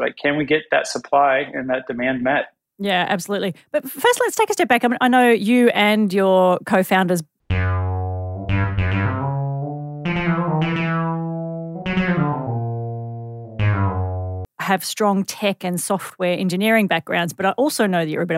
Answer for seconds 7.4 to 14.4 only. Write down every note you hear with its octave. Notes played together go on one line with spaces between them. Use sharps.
F#2
G2
G2
F#2
G2
C3
C#3
D3
F3
F3
E3
F3
D#3
E3
E3
F#3
F#3
F#3
F3
D3
C3
A#2
A2
G#2
G2
F#2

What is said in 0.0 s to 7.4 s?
Right? Can we get that supply and that demand met? Yeah, absolutely. But first, let's take a step back. I, mean, I know you and your co-founders